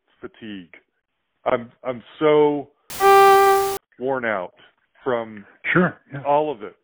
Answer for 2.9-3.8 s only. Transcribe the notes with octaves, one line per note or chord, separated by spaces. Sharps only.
G4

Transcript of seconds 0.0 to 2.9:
fatigue. I'm I'm so